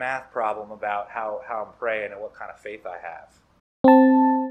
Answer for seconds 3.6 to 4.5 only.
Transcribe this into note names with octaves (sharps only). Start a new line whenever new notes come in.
C4 A5